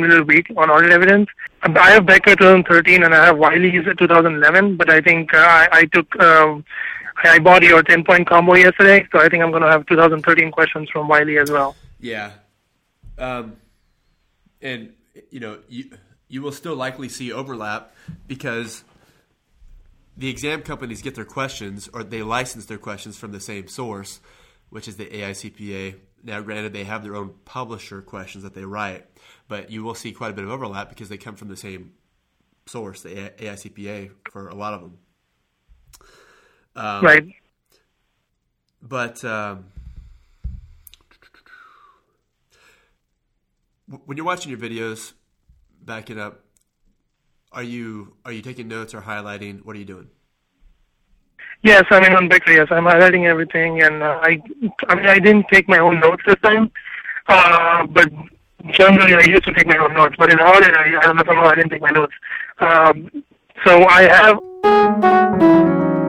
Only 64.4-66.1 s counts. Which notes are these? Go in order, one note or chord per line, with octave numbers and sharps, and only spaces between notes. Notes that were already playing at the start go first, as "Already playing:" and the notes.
Already playing: F#4
A3 G#4
G#3
F#4
F#3
E3 E4
F#3
C#4
D#4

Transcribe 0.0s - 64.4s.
a little weak on audit evidence. I have Becker 2013 and I have Wiley's 2011, but I think uh, I, I took um, I bought your 10 point combo yesterday, so I think I'm going to have 2013 questions from Wiley as well. Yeah. Um, and, you know, you, you will still likely see overlap because the exam companies get their questions or they license their questions from the same source, which is the AICPA. Now, granted, they have their own publisher questions that they write, but you will see quite a bit of overlap because they come from the same source, the AICPA, for a lot of them. Um, right. But um, when you're watching your videos, backing up, are you are you taking notes or highlighting? What are you doing? Yes, I mean on Becker, yes, I'm highlighting everything, and uh, I, I mean, I didn't take my own notes this time, uh, but generally I used to take my own notes. But in audit, I, I don't know I didn't take my notes. Um, so I have